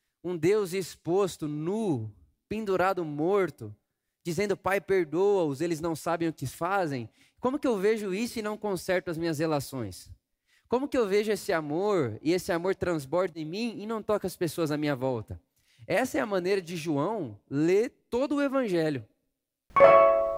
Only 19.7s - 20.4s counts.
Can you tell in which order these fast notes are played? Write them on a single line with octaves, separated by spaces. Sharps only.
C#6 C#5 E5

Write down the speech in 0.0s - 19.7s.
um Deus exposto, nu, pendurado, morto, dizendo, Pai, perdoa-os, eles não sabem o que fazem? Como que eu vejo isso e não conserto as minhas relações? Como que eu vejo esse amor e esse amor transborda em mim e não toca as pessoas à minha volta? Essa é a maneira de João ler todo o evangelho.